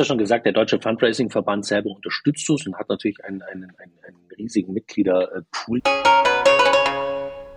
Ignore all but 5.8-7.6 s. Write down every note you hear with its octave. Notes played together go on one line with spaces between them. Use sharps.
C#4 G#4
C#4 A#4
B2 B4
C#3 C#5
B4
C#4
C#5
C#3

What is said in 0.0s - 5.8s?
ja schon gesagt, der Deutsche Fundraising-Verband selber unterstützt uns und hat natürlich einen, einen, einen, einen riesigen Mitgliederpool.